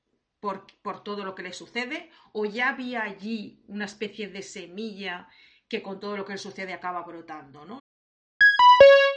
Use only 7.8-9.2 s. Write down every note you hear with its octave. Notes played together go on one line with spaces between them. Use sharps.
G#6
B5
C#5